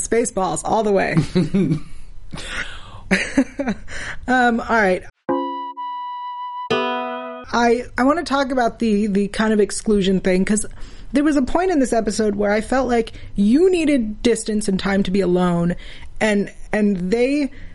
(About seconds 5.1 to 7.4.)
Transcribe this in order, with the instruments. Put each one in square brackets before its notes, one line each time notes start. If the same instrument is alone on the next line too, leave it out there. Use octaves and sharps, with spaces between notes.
[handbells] C#4 F4 C5 [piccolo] B5
[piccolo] B5
[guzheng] B3 [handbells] G4 A4 [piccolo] E5